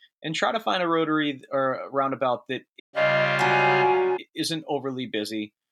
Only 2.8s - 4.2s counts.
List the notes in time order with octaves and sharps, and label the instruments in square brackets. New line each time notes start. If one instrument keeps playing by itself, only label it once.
[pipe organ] C#3 G3 F4 [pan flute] D#5
[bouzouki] F#3 F#4 [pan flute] G#5